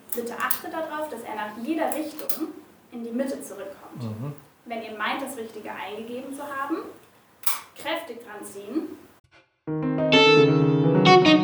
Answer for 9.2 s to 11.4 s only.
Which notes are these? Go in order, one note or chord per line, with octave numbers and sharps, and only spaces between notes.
D#3
C4
D#4
C#4 A4
D#3
C#3
D#3
C#3
E3
F#3
F#3 F#4
F#3
D#4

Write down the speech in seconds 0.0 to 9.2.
Bitte achtet darauf, dass er nach jeder Richtung in die Mitte zurückkommt. Wenn ihr meint, das Richtige eingegeben zu haben, kräftig dran ziehen